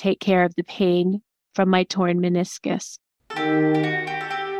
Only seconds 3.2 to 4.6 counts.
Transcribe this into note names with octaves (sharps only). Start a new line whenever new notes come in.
A4
D#3 G4
G4
F#4
G4
A4
G4